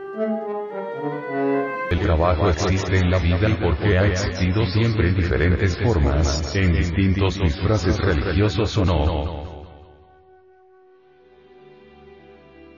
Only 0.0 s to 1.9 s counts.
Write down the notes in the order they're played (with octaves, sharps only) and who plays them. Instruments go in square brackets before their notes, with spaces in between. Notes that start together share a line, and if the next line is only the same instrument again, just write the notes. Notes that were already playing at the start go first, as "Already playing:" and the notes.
Already playing: [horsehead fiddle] G4
[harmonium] A3
[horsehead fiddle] G#4
[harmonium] G#3
[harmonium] G3 [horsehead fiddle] A#4
[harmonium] C#3
D3
[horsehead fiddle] B4
[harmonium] C#3
[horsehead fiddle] C5